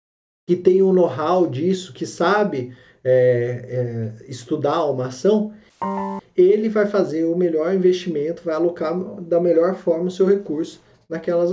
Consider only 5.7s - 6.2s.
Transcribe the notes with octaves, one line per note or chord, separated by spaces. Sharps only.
G3 A#5 C6
A5 B5